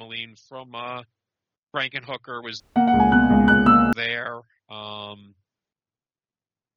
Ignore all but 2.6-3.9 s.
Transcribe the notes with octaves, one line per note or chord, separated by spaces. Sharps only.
A#3 F#5
F#5
C#2
G#5
B2 F#6
C#2
C#2 F#6
A#3 E6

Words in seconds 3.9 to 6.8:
there. Um,